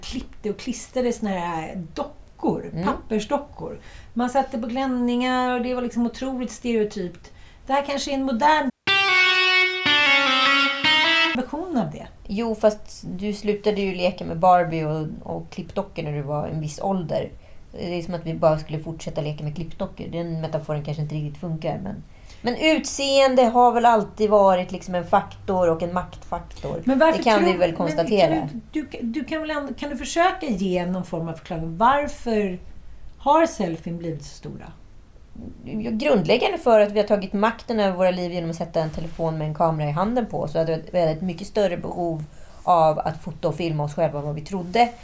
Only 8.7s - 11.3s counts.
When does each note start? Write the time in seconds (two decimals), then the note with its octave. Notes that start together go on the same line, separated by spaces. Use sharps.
8.88 G4
9.08 F#4
9.86 D4
10.06 C#4
10.26 C4
10.45 C#4
10.85 D#4
11.05 E4